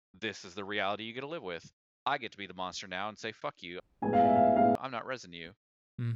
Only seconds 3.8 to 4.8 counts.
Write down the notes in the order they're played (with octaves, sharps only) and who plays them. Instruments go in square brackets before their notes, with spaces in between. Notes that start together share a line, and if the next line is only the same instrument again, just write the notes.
[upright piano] A2 G#3 B3 G#5
F5
E5
F5
A2 G#3 B3 F5